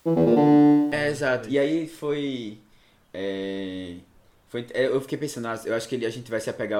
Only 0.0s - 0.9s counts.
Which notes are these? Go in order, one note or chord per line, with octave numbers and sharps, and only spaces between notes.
E3
E2
A#2
D3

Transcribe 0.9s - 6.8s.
é, né? exato. E aí foi. é, foi é, eu fiquei pensando, ah, eu acho que ele- a gente vai se apegar